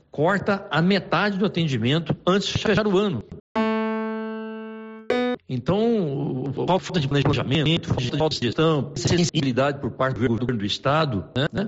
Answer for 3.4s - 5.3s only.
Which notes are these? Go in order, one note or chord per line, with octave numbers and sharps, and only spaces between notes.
A3
B3